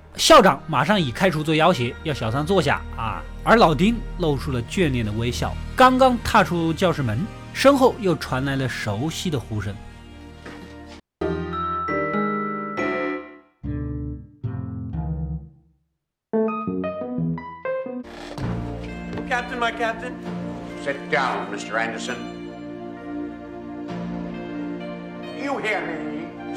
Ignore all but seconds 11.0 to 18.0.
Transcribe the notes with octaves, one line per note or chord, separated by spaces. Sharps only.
E2 F3 D#4 G4
E6
D#3 G3 D4 B6
G#3 E6 F6
D2 F#3 E4 B6 D7
C#2 G#2 B2 D3
F2 A2 C3
C#2 D#3 E3
A3
D#6
F#2
D#5
B3
E2
B5
C5
B3